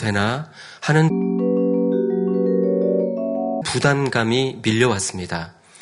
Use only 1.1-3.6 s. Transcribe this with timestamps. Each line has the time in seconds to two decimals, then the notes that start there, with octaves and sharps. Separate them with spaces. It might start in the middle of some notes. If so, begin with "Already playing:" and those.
Already playing: F#3 A#3 C#4 G4
1.22 A#3
1.39 C#4 B4
1.57 C#4
1.74 A#3
1.92 F#4 G4
2.10 F#3
2.28 C#4
2.34 B4
2.46 F#3 A#4
2.63 F#3 C#5
2.82 F#4 D5
2.99 A#3 C#5
3.17 C#4 E5
3.35 A#3 F#5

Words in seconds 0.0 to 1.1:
되나 하는